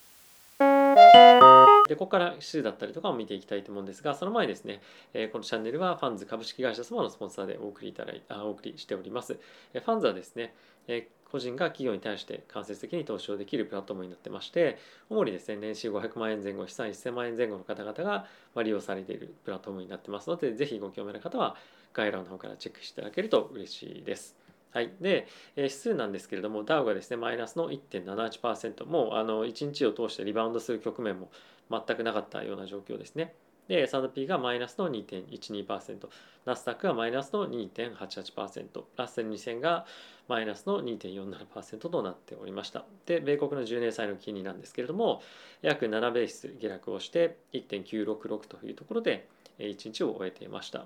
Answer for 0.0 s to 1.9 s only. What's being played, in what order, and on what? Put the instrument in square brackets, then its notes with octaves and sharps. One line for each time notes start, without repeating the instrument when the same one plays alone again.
[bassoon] C#4
[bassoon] G#3 [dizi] F5
[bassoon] B3 [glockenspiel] F#7
[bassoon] C3 [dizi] A#5 [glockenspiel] D#6
[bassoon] G#4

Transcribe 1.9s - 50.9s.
で、ここから指数だったりとかを見ていきたいと思うんですが、その前にですね、えー、このチャンネルはファンズ株式会社様のスポンサーでお送りいただいあお送りしております。えー、ファンズはですね、えー、個人が企業に対して間接的に投資をできるプラットフォームになってまして、主にですね、年収500万円前後、資産1000万円前後の方々が 利用されているプラットフォームになってますので、ぜひご興味のある方は概要欄の方からチェックしていただけると嬉しいです。はい。で、え指数なんですけれども、ダウがですね、マイナスの1.78%、もうあの1日を通してリバウンドする局面も 全くなかったような状況ですね。で、S&P がマイナスの2.12%、ナスダックがマイナスの2.88%、ラッセル2000が マイナスの2.47%となっておりました。で、米国の10年債の金利なんですけれども、約7ベース下落をして1.966というところで、一日を終えていました。